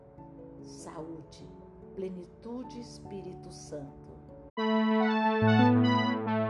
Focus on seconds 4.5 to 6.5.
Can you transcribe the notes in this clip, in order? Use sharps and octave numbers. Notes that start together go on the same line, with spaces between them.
A3 B5
A3
A3
F#5
A3 A5
A3
A2
F#5
B3 A5
A2
B5
A2
A2
A3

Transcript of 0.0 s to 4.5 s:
Saúde, plenitude Espírito Santo